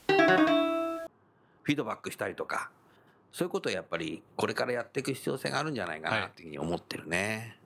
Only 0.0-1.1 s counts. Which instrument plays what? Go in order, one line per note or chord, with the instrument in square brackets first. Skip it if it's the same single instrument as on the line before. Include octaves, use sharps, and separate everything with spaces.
[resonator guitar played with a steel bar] G4
E4
F#3
D#4
E4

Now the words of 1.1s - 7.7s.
フィードバックしたりとか、そういうことをやっぱりこれからやっていく必要性があるんじゃないかなっていうふうに思ってるね。